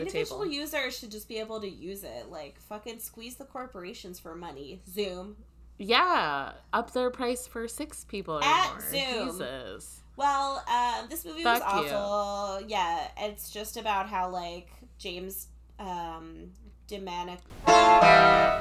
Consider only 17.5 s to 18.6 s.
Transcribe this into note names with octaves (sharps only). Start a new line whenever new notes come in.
E4 F4 A4 C#5 A5
E3 G3 D#5 E5 F#5